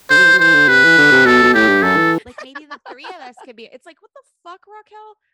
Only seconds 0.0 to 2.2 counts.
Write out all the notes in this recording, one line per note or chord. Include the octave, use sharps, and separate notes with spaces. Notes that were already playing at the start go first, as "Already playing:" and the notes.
D3 C5
F#3
E3
F#3
E3 C5
D3
C3 B4
E3
D3
C3
B2 A4
B2
A2 G4
G2
F#2 A4
E3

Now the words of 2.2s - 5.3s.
Like maybe the three of us could be. It's like, what the fuck, Raquel?